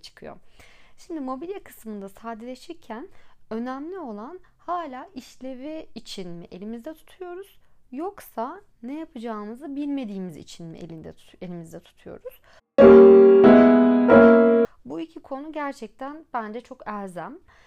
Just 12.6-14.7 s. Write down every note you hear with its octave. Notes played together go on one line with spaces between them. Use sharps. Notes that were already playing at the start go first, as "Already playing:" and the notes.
G3 A#3 C#4
G#3 B3 E4
A#3 C#4 E4 A#4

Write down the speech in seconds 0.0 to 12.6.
çıkıyor. Şimdi mobilya kısmında sadeleşirken önemli olan hala işlevi için mi elimizde tutuyoruz yoksa ne yapacağımızı bilmediğimiz için mi elinde elimizde tutuyoruz?